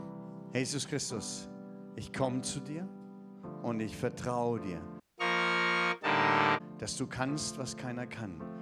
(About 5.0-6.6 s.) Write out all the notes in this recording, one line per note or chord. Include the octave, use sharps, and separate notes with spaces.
F3 A#3 D#5 C#6 F6
A2 D3 G3 A#3 D#4 A5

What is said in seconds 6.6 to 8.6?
dass du kannst, was keiner kann,